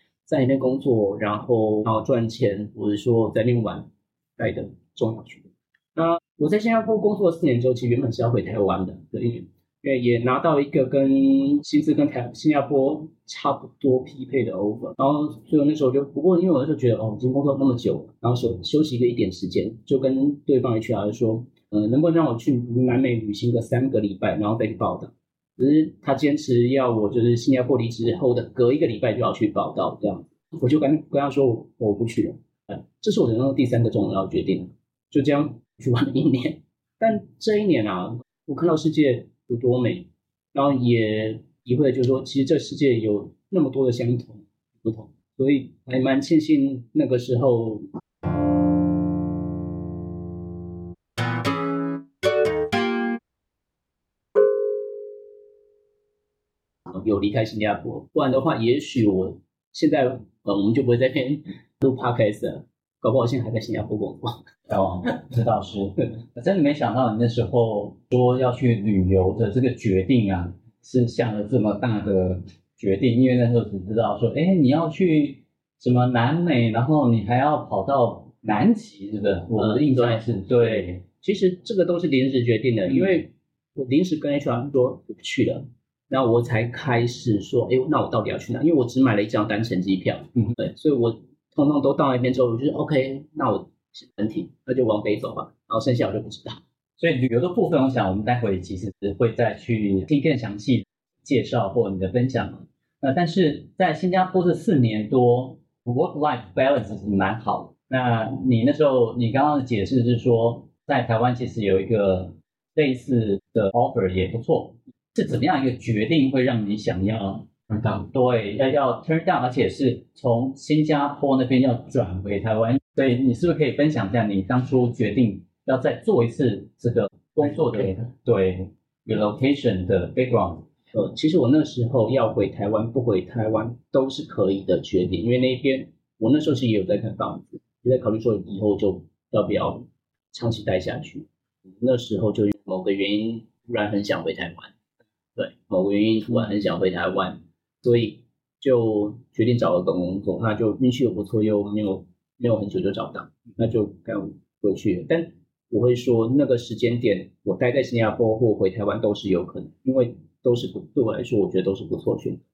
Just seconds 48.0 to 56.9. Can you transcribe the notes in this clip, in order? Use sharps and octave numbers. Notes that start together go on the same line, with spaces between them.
F2 A2 D3
A#2 E3 B3
E3 C#4 G#4
F#4 A4 D5
D#2 D#4
A#3 F4 G4
F#4 G#4 A#4 C5